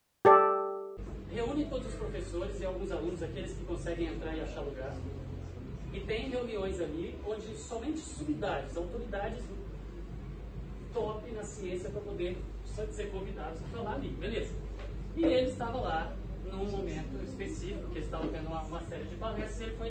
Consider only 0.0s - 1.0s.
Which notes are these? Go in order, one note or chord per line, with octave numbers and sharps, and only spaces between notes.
G4 A4 D5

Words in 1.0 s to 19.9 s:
Reúne todos os professores e alguns alunos, aqueles que conseguem entrar e achar lugar. E tem reuniões ali onde somente sumidades, autoridades top na ciência para poder ser convidados a falar ali, beleza. E ele estava lá num momento específico, que ele estava tendo uma, uma, série de palestras, e ele foi